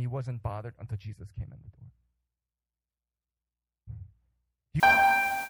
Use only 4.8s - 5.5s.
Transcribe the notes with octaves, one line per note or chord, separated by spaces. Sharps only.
G5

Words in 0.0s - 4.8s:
he wasn't bothered until Jesus came in the door. Do